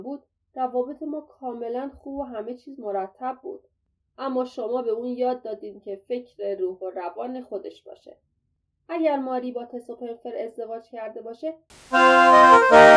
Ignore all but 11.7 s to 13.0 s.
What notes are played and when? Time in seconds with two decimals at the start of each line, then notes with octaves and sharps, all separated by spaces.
11.93 C4 F4 C5 F5
12.32 D#5
12.42 C5
12.51 A#4
12.61 C5
12.71 A#3 D#4 G4 A#4 D#5